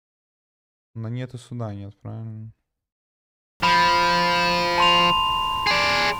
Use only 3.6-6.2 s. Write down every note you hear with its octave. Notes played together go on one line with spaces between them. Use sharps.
F3 B5
A5 C6 F7
G#4 D5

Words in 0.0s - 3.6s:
На нет и суда нет, правильно?